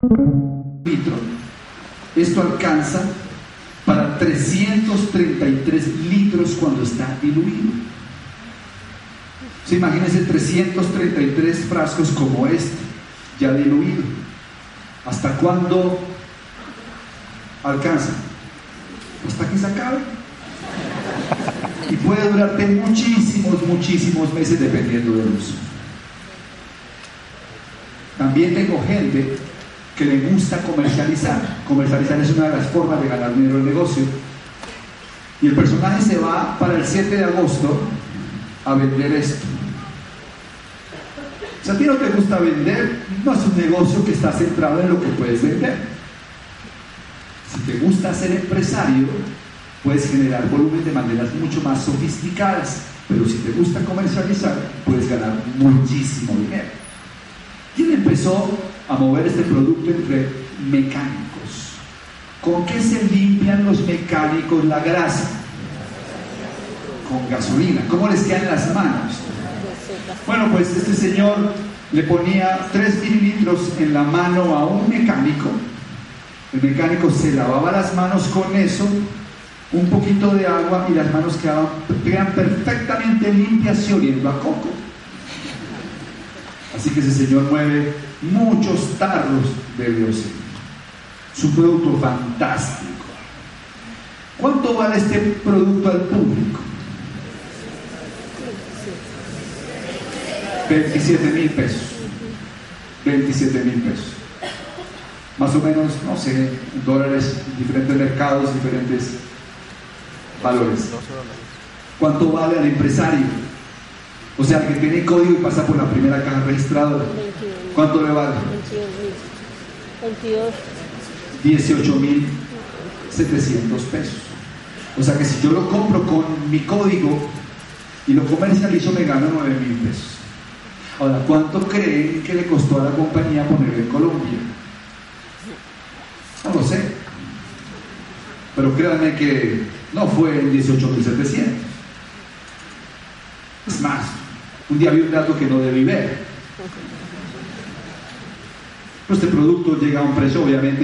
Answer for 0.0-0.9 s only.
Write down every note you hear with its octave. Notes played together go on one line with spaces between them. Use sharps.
B3
A3
C#4
D3
C#3